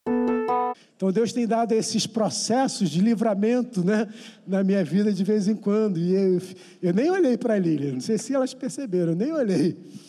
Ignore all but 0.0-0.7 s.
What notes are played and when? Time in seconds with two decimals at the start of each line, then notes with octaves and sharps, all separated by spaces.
0.06 B3 A4
0.27 A4
0.48 B3